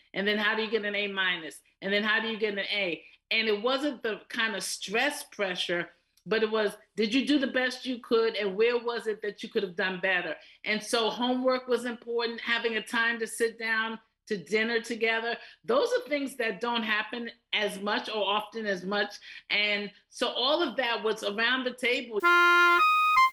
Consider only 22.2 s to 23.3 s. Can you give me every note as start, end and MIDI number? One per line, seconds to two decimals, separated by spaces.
22.24 22.74 65
22.79 23.15 87
23.16 23.25 84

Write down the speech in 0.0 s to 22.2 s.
And then how do you get an A minus? And then how do you get an A? And it wasn't the kind of stress pressure, but it was did you do the best you could and where was it that you could have done better? And so homework was important, having a time to sit down to dinner together. Those are things that don't happen as much or often as much. And so all of that was around the table.